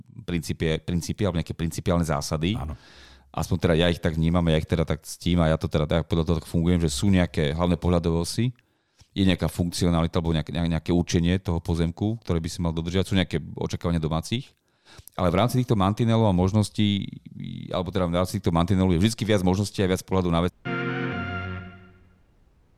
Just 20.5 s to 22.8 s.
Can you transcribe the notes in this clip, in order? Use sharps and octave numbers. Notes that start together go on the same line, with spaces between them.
C3 F3 A#3 F5
F#5
F#2 F5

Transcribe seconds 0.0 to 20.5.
princípy, alebo nejaké principiálne zásady. Áno. Aspoň teda ja ich tak vnímam, ja ich teda tak ctím a ja to teda tak podľa toho tak fungujem, že sú nejaké hlavné pohľadové osy, je nejaká funkcionalita alebo nejaké, nejaké učenie toho pozemku, ktoré by si mal dodržiavať, sú nejaké očakávania domácich. Ale v rámci týchto mantinelov a možností, alebo teda v rámci týchto mantinelov je vždy viac možností a viac pohľadu na vec,